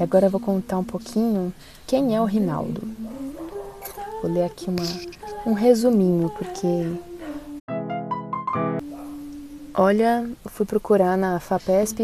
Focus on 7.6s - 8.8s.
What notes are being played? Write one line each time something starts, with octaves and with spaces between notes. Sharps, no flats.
C3 E3 G#3 E5
F5
B5
C6
C6
C3 E3 G#3 D6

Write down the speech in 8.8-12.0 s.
olha, fui procurar na FAPESP